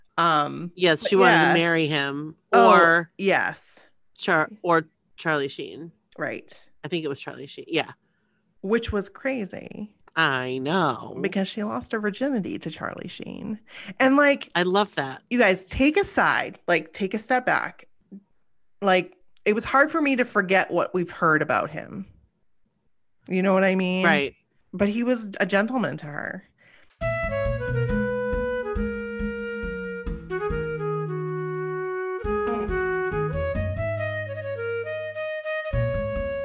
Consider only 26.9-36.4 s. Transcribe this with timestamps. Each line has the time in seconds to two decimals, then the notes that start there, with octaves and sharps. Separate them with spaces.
27.01 A#2 E5
27.23 G#2
27.30 C#5
27.45 A#2
27.59 B4
27.67 B2
27.74 A#4
27.87 G#3 B4
28.32 A#3
28.64 G#4
28.75 G#3 A#4
29.19 G#3
29.63 F#3
30.06 E3
30.30 F#4
30.40 G#4
30.50 D#3 A#4
30.79 G#4
31.07 F#4
32.20 A#4
32.24 G#3 G#4
32.47 A#3
32.53 G#3
32.60 F#3
32.68 E3 F#4
33.12 D#3 G#4
33.29 B4
33.33 E2 C#5
33.55 F#2 D#5
33.76 G#2 E5
33.99 D#5
34.28 C#5
34.35 D#5
34.43 C#5
34.57 A#4
34.85 D#5
35.14 D#5
35.44 D#5
35.64 D#5
35.72 A#2 C#5
35.94 G#2
36.15 E2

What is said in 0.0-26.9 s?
Um yes, she wanted yeah. to marry him Oh. or yes, Char or Charlie Sheen. right. I think it was Charlie Sheen. Yeah, Which was crazy. I know. because she lost her virginity to Charlie Sheen. And like, I love that. you guys take a side, like take a step back. Like, it was hard for me to forget what we've heard about him. You know what I mean? Right. But he was a gentleman to her.